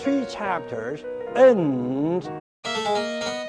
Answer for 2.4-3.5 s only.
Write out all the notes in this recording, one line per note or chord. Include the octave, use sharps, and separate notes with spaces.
A#3 E5
A3
G#3
A#3 D#5
A#3
B3